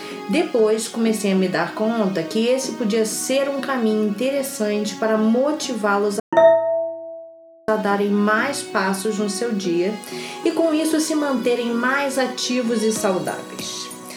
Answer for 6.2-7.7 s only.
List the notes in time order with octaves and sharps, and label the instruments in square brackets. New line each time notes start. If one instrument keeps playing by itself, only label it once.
[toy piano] E4 E5